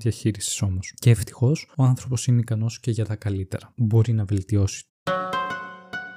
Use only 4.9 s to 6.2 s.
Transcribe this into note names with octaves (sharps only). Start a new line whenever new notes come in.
F#3
C5
F#5
F#5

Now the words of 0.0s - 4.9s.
διαχείρισης όμως. Και ευτυχώς ο άνθρωπος είναι ικανός και για τα καλύτερα. Μπορεί να βελτιώσει